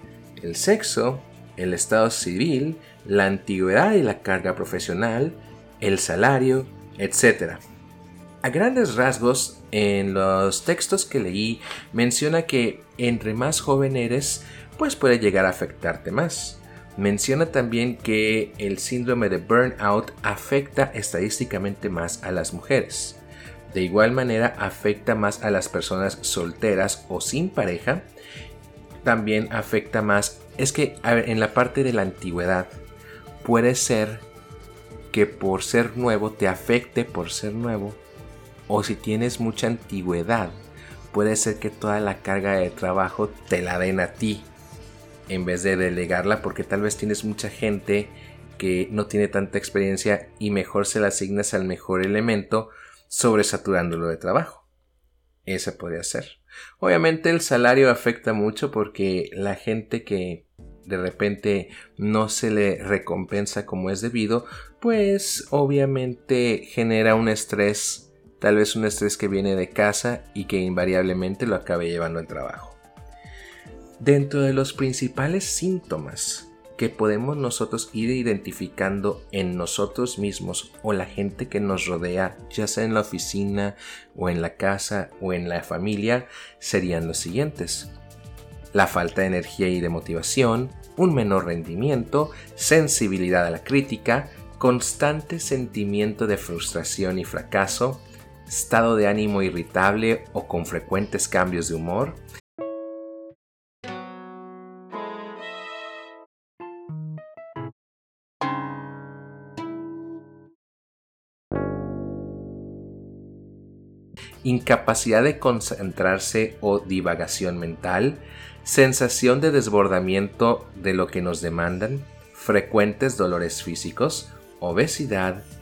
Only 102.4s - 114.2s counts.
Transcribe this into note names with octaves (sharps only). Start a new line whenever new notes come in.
E4 C#5
F#3 B3
G#3 E4 A4 C5
D#5 E5
F4 A5 C6
D#3
D#5
E5
A2 C3 A3 E4 G#4 B5
G2 C#3 C4 D#4
E4
G1 C#4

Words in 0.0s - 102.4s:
el sexo, el estado civil, la antigüedad y la carga profesional, el salario, etc. A grandes rasgos, en los textos que leí menciona que entre más joven eres, pues puede llegar a afectarte más. Menciona también que el síndrome de burnout afecta estadísticamente más a las mujeres. De igual manera afecta más a las personas solteras o sin pareja. También afecta más, es que en la parte de la antigüedad puede ser que por ser nuevo te afecte por ser nuevo o si tienes mucha antigüedad, puede ser que toda la carga de trabajo te la den a ti en vez de delegarla porque tal vez tienes mucha gente que no tiene tanta experiencia y mejor se la asignas al mejor elemento sobresaturándolo de trabajo. Ese podría ser. Obviamente el salario afecta mucho porque la gente que de repente no se le recompensa como es debido, pues obviamente genera un estrés, tal vez un estrés que viene de casa y que invariablemente lo acabe llevando al trabajo. Dentro de los principales síntomas que podemos nosotros ir identificando en nosotros mismos o la gente que nos rodea, ya sea en la oficina o en la casa o en la familia, serían los siguientes. La falta de energía y de motivación, un menor rendimiento, sensibilidad a la crítica, constante sentimiento de frustración y fracaso, estado de ánimo irritable o con frecuentes cambios de humor,